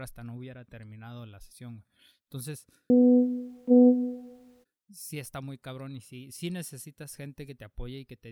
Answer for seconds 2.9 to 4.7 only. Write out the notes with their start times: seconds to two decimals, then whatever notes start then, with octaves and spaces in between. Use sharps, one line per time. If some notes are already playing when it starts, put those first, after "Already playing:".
Already playing: B3
3.69 B3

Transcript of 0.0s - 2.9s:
hasta no hubiera terminado la sesión. Entonces,